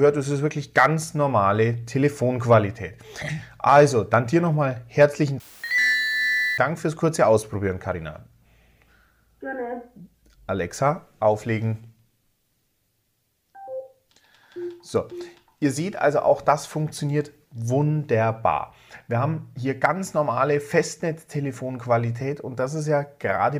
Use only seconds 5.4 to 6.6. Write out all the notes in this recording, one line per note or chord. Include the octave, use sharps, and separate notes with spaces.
A#6
B6
A6